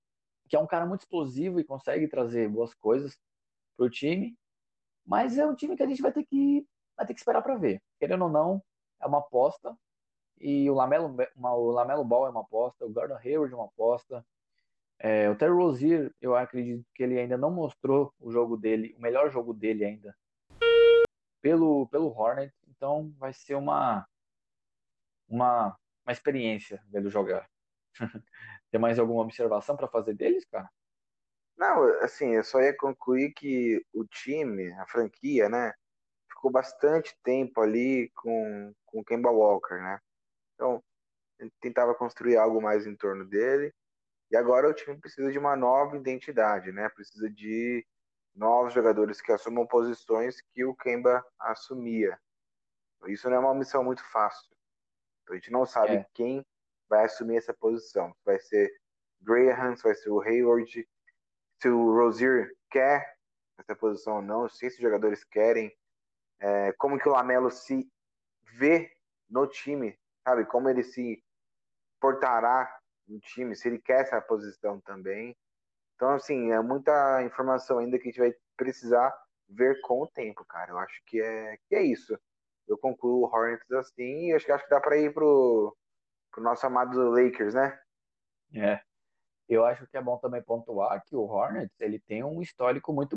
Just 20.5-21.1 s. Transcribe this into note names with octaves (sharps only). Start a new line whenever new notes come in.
A#4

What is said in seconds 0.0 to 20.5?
que é um cara muito explosivo e consegue trazer boas coisas para o time. Mas é um time que a gente vai ter que, vai ter que esperar para ver. Querendo ou não, é uma aposta. E o Lamelo, o Lamelo Ball é uma aposta, o Gordon Hayward é uma aposta, é, o Terry Rozier, eu acredito que ele ainda não mostrou o jogo dele, o melhor jogo dele ainda,